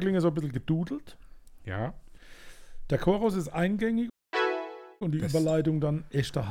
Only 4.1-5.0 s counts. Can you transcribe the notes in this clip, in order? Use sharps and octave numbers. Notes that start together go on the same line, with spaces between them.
E4 F#4 A4 B4 E5 G#5